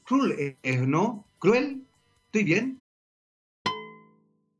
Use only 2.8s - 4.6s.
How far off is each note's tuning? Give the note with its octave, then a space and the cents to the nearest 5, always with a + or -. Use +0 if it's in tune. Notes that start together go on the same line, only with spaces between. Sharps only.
C6 -35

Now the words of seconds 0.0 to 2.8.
Cruel, eh, ¿no? ¿Cruel? ¿Estoy bien?